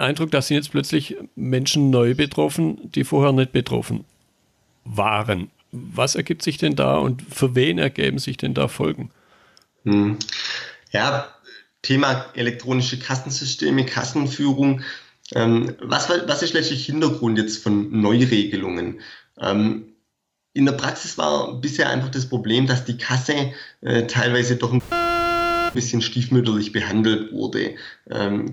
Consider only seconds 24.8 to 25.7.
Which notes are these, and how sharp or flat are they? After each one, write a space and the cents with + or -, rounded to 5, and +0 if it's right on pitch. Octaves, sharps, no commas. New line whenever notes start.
F4 -30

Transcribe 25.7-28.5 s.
bisschen stiefmütterlich behandelt wurde. Ähm,